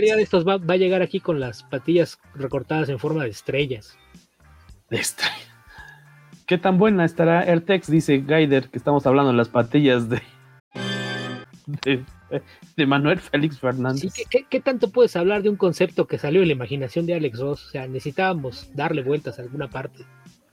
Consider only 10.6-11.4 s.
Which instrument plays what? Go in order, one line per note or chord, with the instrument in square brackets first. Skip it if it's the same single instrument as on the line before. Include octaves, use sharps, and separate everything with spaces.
[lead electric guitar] B2 [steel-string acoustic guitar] G3 E4 C5 [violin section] G#4 G6 A6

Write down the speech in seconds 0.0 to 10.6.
día de estos va, va a llegar aquí con las patillas recortadas en forma de estrellas. Este, ¿Qué tan buena estará AirTex? Dice Gaider, que estamos hablando de las patillas de,